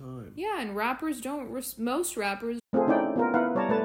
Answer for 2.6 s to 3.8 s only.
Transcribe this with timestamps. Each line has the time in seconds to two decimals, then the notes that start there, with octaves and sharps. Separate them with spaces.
2.73 A3 C4 F4 G#4 A4
2.87 C#4 D#4 E4 D5 G5
3.16 B3 F4 A#4
3.34 B3 E4 B4 F5 F#5
3.55 G3 C#5 D5 A5 A#5
3.69 A3 B4 A5